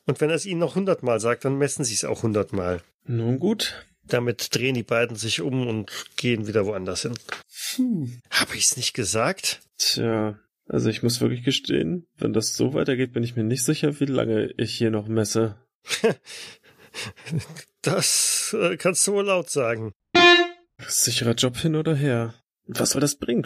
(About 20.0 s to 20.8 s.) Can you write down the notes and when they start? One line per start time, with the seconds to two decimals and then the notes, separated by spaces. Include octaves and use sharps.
20.15 F4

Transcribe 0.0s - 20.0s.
Und wenn er es Ihnen noch hundertmal sagt, dann messen Sie es auch hundertmal. Nun gut. Damit drehen die beiden sich um und gehen wieder woanders hin. Hm. Habe ich es nicht gesagt? Tja, also ich muss wirklich gestehen, wenn das so weitergeht, bin ich mir nicht sicher, wie lange ich hier noch messe. Das äh, kannst du wohl laut sagen.